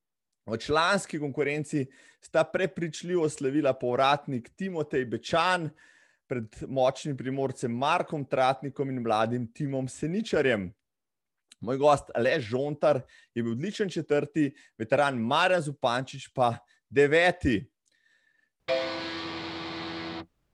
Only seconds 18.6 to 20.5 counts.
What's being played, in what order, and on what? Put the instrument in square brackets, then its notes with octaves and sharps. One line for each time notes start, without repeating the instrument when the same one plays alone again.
[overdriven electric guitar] F2 E3 [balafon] C5 E5